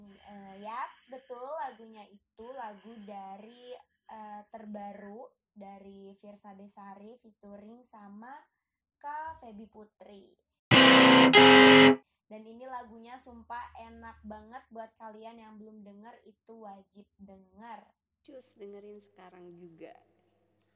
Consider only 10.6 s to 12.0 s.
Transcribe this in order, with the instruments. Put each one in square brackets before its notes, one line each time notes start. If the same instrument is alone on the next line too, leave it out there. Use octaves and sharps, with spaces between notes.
[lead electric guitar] E3 C4
C4 G#4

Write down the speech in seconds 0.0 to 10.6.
eh, yaps betul lagunya itu lagu dari eh, terbaru dari Virsa Besari featuring sama Kak Feby Putri.